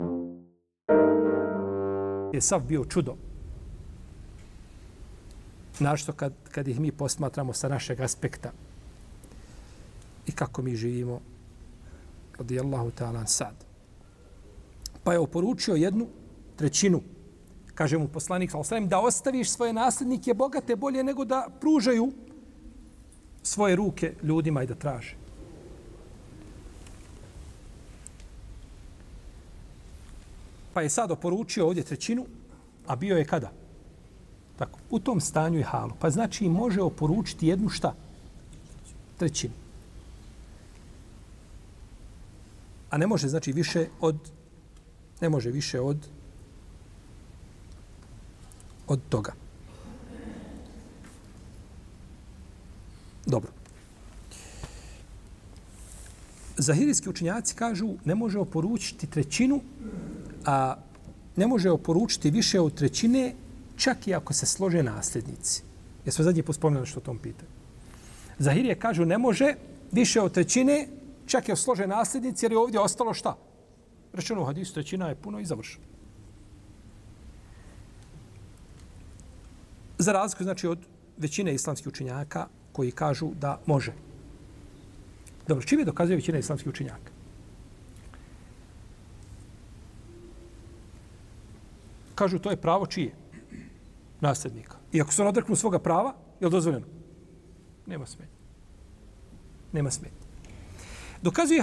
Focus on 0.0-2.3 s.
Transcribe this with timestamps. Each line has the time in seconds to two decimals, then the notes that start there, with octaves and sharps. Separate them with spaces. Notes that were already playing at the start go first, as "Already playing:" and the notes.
Already playing: F2
0.89 G2 A3 D#4 A#4
1.21 G2
1.52 G2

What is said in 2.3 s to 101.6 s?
je sav bio čudo. Našto kad, kad ih mi posmatramo sa našeg aspekta, i kako mi živimo radi Allahu ta'ala sad. Pa je oporučio jednu trećinu, kaže mu poslanik sallam, da ostaviš svoje nasljednike bogate bolje nego da pružaju svoje ruke ljudima i da traže. Pa je sad oporučio ovdje trećinu, a bio je kada? Tako, u tom stanju i halu. Pa znači može oporučiti jednu šta? Trećinu. A ne može znači više od ne može više od od toga. Dobro. Zahirijski učinjaci kažu ne može oporučiti trećinu, a ne može oporučiti više od trećine čak i ako se slože nasljednici. Jesmo zadnje pospomnili što o tom pitaju. Zahirije kažu ne može više od trećine čak je složen nasljednici, jer je ovdje ostalo šta? Rečeno u hadisu, trećina je puno i završeno. Za razliku, znači, od većine islamskih učenjaka koji kažu da može. Dobro, čime dokazuje većina islamskih učenjaka? Kažu, to je pravo čije? Nasljednika. I ako se on odreknu svoga prava, je li dozvoljeno? Nema smetnje. Nema smetnje. Dokazuje